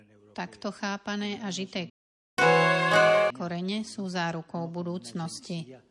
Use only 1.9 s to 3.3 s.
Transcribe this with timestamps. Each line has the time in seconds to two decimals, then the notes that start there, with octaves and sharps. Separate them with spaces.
2.38 E3 F#4 C5 C#5
2.91 G#3 F#4 D5 D#5